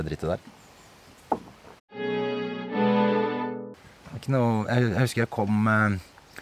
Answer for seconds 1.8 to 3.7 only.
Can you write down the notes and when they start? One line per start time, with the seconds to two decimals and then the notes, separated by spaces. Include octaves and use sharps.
1.94 B2 F#3 A3 C#4 G#4
2.71 B2 G#3 B3 D4 A4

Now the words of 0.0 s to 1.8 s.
det drittet der.